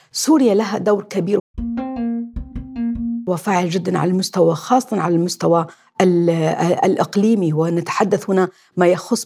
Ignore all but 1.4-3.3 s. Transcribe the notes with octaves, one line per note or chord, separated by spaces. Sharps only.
A#3
C4
A#3
C4
C4
A#3
A#3